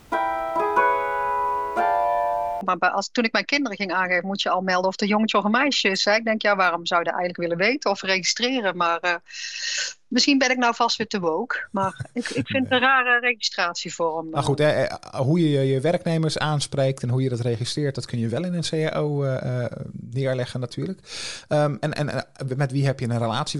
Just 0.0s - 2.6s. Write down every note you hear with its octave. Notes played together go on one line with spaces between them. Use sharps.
E4 A#4 E5 G5
E4 G#4
B4 C#5
D5 F5 G5 A5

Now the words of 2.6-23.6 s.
Maar als, toen ik mijn kinderen ging aangeven, moet je al melden of het een jongetje of een meisje is. Ik denk, ja, waarom zou je eigenlijk willen weten of registreren? Maar uh, misschien ben ik nou vast weer te woke. Maar ik, ik vind het een rare registratievorm. Nou goed, hè, hoe je je werknemers aanspreekt en hoe je dat registreert, dat kun je wel in een CAO uh, neerleggen natuurlijk. Um, en, en met wie heb je een relatie?